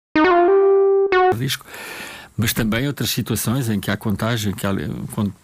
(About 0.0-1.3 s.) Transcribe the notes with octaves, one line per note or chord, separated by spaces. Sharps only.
D#4
F#4
F4
G4
F#4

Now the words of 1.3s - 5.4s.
risco mas também outras situações em que há contágio, que há,